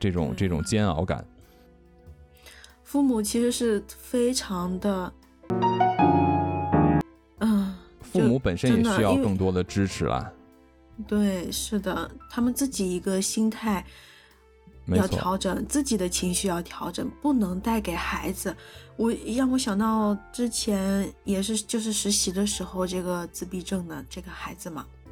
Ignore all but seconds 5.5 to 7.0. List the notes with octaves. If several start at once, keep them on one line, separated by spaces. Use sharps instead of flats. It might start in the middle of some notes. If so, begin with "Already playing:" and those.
Already playing: A#2 F#3
A#5
F#5
F#2 D3 F3 G#5
D#2 D3 F3 G#3